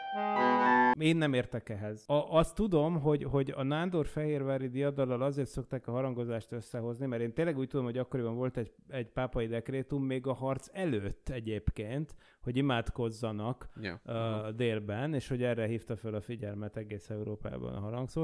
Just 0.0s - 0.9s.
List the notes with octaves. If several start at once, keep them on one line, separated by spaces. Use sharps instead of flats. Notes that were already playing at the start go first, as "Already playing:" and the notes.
Already playing: G5
G#3
B2 B5
B2
A5